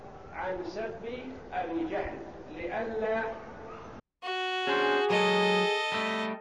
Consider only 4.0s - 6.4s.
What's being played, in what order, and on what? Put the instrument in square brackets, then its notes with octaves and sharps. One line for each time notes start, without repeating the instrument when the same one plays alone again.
[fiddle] F#4
[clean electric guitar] C#4 D4 C5 [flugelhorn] G#4
[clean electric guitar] F#3 G#3 [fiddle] A4 D#5
[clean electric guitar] G3 A3